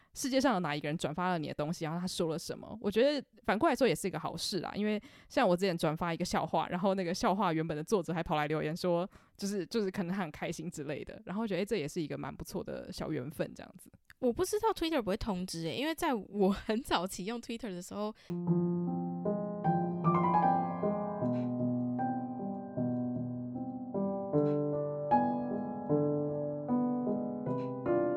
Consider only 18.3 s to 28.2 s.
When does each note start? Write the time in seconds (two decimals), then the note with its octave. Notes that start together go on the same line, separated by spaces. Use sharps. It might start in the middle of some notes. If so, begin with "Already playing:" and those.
Already playing: F3
18.47 F3
18.87 C4
19.25 G#3
19.64 F3 G5
20.04 F3 D6
20.15 C6
20.23 B5
20.34 G#5
20.42 C4 G5
20.83 G#3
21.21 B2
21.60 B2
21.99 C4 G5
22.39 G3
22.77 B2
23.16 B2
23.55 C4
23.94 G3
24.33 D3
24.73 D4
25.11 B3 G#5
25.51 G#3
25.89 D3
26.28 D4
26.68 B3
27.06 G#3
27.46 C3 B4
27.86 D4 F4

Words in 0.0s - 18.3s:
世界上有哪一个人转发了你的东西，然后他说了什么？我觉得反过来说也是一个好事啦。因为像我之前转发一个笑话，然后那个笑话原本的作者还跑来留言说，就是就是可能他很开心之类的。然后觉得、这也是一个蛮不错的小缘分，这样子。我不知道 Twitter 不会通知诶、因为在我很早期用 Twitter 的时候，